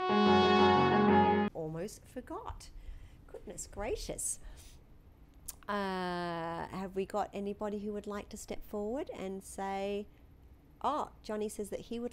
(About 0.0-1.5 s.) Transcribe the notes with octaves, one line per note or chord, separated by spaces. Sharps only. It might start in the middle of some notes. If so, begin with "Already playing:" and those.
Already playing: F#4
G#3
F#2
G#3
F#2
F#1
G#3
F#2 G#4
G#3